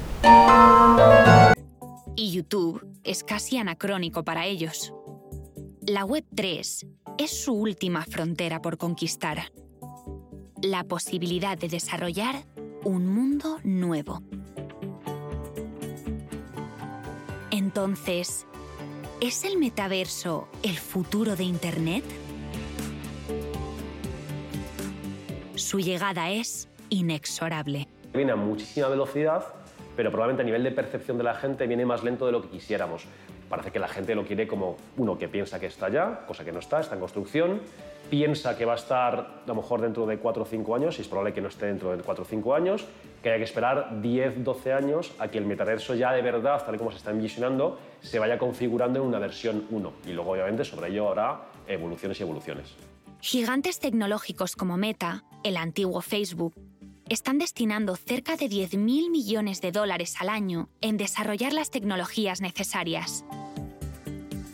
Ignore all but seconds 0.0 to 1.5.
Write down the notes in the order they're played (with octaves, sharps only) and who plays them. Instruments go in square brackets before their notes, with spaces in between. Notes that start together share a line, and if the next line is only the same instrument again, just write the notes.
[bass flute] A#3 [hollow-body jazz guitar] D5 G5 A#5
[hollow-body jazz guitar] B4 [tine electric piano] C6 E6
[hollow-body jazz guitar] A2 [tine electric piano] C5 D5 E5
[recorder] C#5
[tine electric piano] A2 [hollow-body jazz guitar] E3 F3 A3 [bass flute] A#4 [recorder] F#5